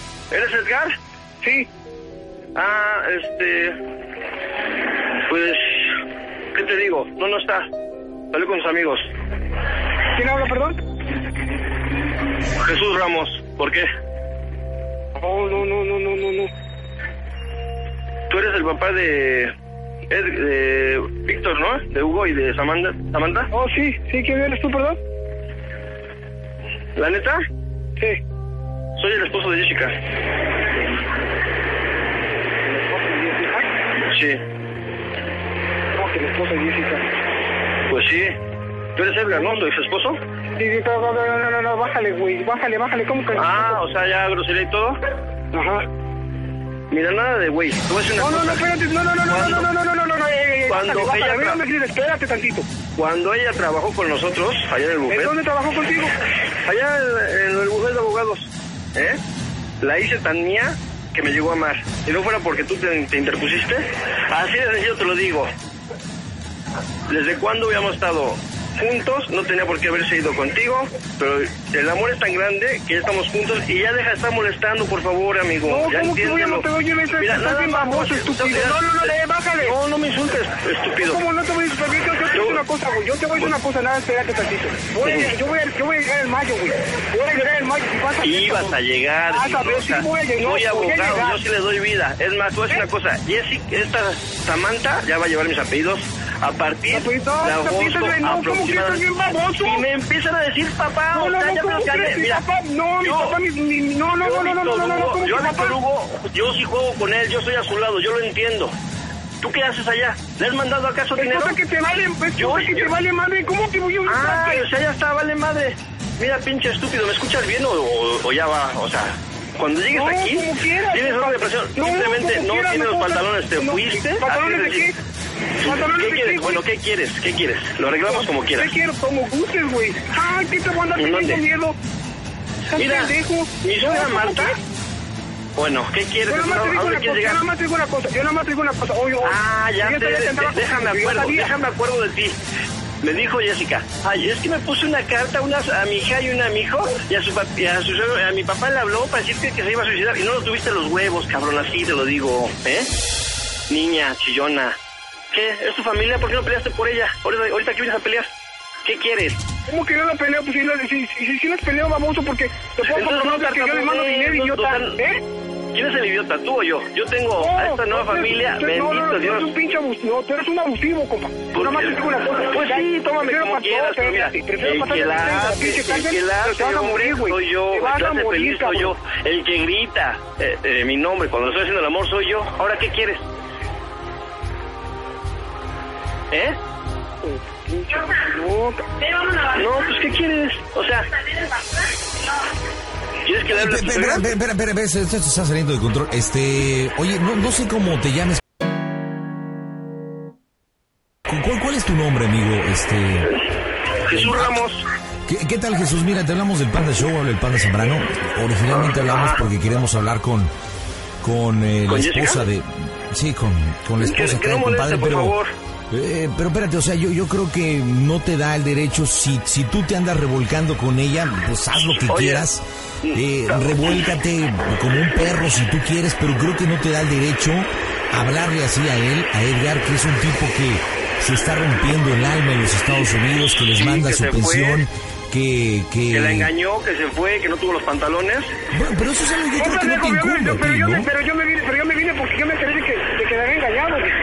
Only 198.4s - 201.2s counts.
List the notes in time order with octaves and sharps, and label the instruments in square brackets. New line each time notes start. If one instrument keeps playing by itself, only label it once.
[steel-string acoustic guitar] D#3 F#3 A#3 C#4 E4 C#5